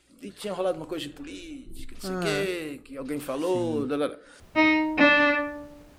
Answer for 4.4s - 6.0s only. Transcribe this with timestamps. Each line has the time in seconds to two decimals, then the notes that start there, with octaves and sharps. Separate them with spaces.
4.56 D#4
4.98 D4